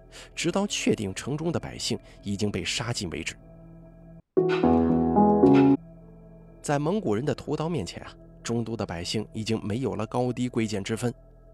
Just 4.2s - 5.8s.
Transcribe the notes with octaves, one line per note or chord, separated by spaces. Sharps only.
E3 F#4
E2
E2
G#3
C#3 F#4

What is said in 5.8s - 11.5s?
在蒙古人的屠刀面前啊，中都的百姓已经没有了高低贵贱之分，